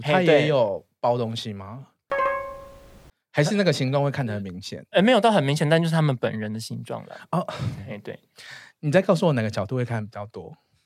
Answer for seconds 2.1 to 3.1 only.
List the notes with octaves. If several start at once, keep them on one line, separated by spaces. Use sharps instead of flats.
C#5
C5
C#5